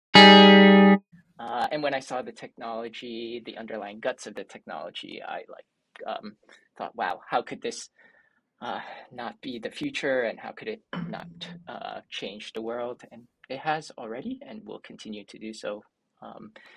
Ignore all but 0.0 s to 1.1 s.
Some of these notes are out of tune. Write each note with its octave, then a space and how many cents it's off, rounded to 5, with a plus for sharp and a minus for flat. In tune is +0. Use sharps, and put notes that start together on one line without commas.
G3 +0 D#4 +0 G#4 +0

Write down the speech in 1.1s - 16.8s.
Uh, and when I saw the technology, the underlying guts of the technology, I like um, thought, wow, how could this uh, not be the future and how could it not uh, change the world? And it has already and will continue to do so. Um,